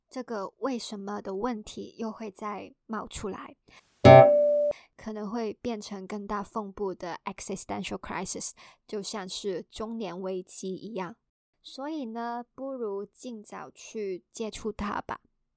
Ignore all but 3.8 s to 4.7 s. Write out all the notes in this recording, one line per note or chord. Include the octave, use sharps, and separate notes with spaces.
C3 D5